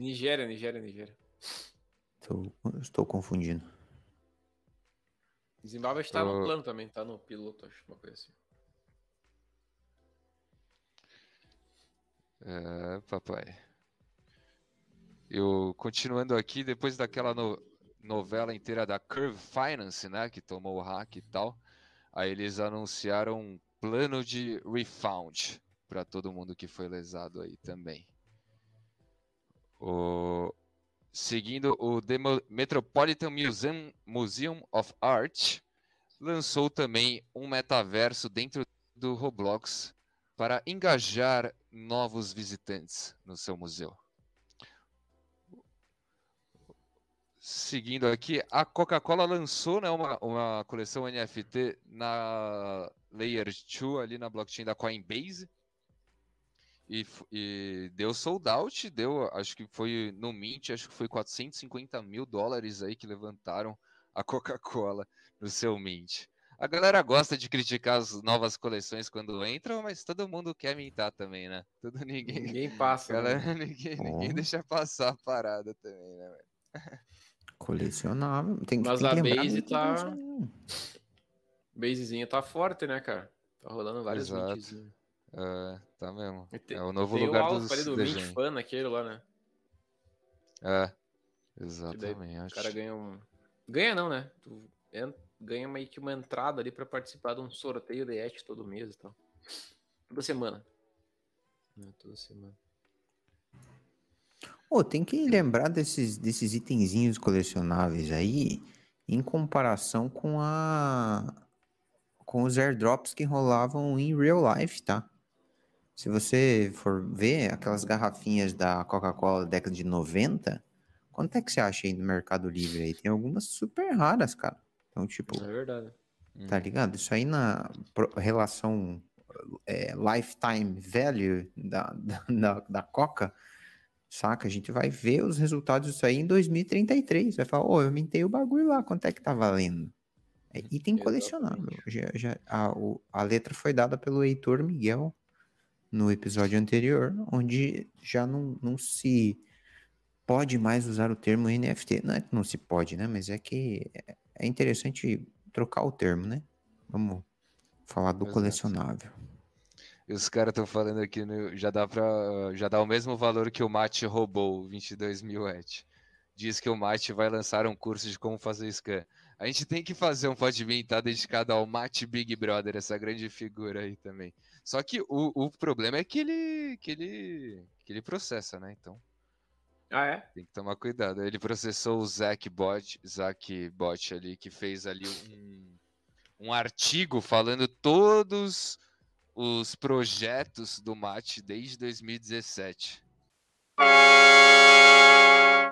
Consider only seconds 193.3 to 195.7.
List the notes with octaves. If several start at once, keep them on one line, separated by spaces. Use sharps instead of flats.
G3 C#4 G#4 F5 C#6